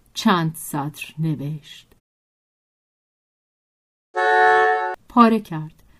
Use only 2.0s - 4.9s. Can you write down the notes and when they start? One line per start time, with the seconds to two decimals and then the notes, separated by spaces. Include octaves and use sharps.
4.16 F#4 A4 C#5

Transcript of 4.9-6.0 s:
پاره کرد.